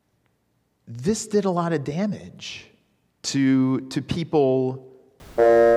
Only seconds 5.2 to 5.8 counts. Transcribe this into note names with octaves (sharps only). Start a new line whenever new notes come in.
A#2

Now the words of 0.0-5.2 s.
this did a lot of damage to, to people